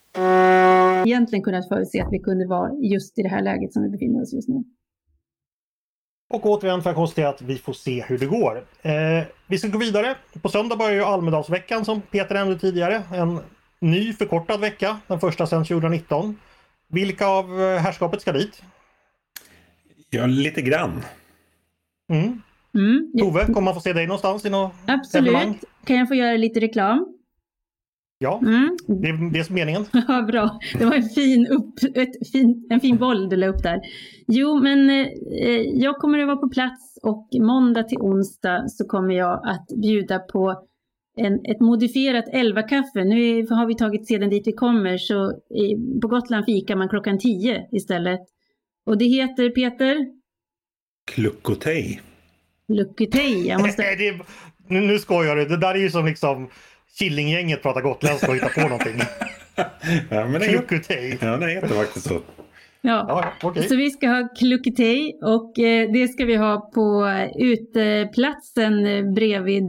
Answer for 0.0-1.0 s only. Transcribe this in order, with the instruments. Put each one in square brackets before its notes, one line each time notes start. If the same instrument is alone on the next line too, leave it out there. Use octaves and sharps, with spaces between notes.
[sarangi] F#3